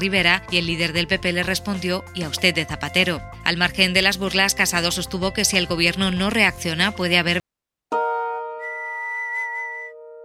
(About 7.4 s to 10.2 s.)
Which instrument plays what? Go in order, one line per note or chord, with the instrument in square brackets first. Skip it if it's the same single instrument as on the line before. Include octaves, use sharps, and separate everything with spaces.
[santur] A#4 D#5 [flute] F#5
[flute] B6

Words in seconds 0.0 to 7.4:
Rivera y el líder del PP le respondió y a usted de Zapatero. Al margen de las burlas, Casado sostuvo que si el gobierno no reacciona puede haber